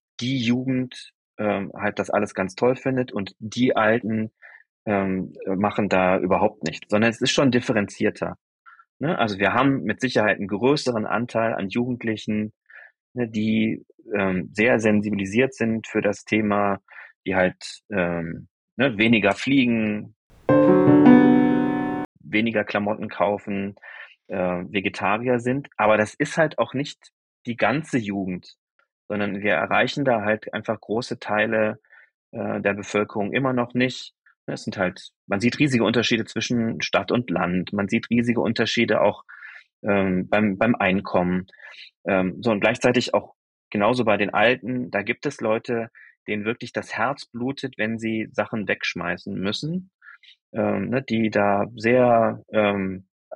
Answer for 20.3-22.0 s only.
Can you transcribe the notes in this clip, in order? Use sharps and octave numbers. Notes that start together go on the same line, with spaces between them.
D3 C5
F#3
D3
B3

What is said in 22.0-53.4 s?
weniger Klamotten kaufen, äh, Vegetarier sind. Aber das ist halt auch nicht die ganze Jugend, sondern wir erreichen da halt einfach große Teile äh, der Bevölkerung immer noch nicht. Es sind halt, man sieht riesige Unterschiede zwischen Stadt und Land. Man sieht riesige Unterschiede auch ähm, beim, beim Einkommen. Ähm, so und gleichzeitig auch genauso bei den Alten, da gibt es Leute, denen wirklich das Herz blutet, wenn sie Sachen wegschmeißen müssen, ähm, ne, die da sehr, ähm,